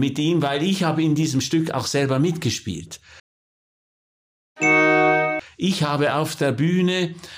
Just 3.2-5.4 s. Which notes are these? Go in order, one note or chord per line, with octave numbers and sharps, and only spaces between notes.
D#3 D#4 F#4 C#7 E7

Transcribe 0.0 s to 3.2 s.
mit ihm, weil ich habe in diesem Stück auch selber mitgespielt.